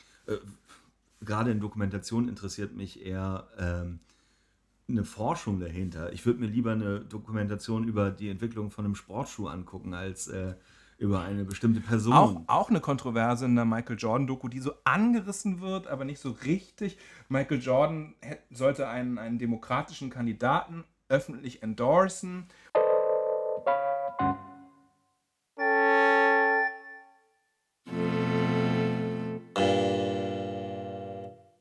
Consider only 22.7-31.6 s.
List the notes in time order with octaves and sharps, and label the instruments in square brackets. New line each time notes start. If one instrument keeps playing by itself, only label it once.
[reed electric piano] A4 B4 C5 D5 D#5 A5
C#5 F5 B5
D2 G2 C#4 F#5 C6
[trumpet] C#4 [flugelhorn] A4 [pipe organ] G5 A6
[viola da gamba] F2 B2 A3
[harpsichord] G2 A#2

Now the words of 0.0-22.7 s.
äh, gerade in Dokumentation interessiert mich eher ähm, eine Forschung dahinter. Ich würde mir lieber eine Dokumentation über die Entwicklung von einem Sportschuh angucken, als äh, über eine bestimmte Person. Auch, auch eine Kontroverse in der Michael Jordan-Doku, die so angerissen wird, aber nicht so richtig. Michael Jordan hä- sollte einen, einen demokratischen Kandidaten öffentlich endorsen